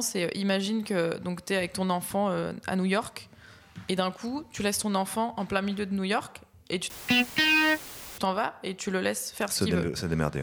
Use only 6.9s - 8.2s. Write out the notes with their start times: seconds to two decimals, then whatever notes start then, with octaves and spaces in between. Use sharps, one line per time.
7.10 B3
7.38 D#4